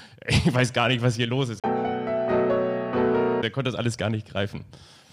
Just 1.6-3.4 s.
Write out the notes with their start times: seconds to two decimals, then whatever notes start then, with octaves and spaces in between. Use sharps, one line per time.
1.64 B2 F#3 A3 G5
1.85 F#5
2.07 E5
2.28 B2 F#3 A3 D#5
2.50 C#5
2.93 B2 F#3 A3 B4
3.14 A#4